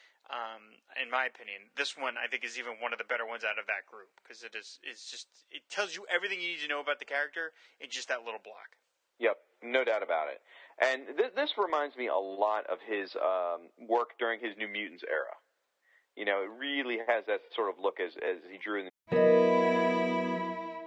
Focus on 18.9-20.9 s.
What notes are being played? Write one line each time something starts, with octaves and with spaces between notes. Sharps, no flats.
F#3 B3 E4 A#4 D#5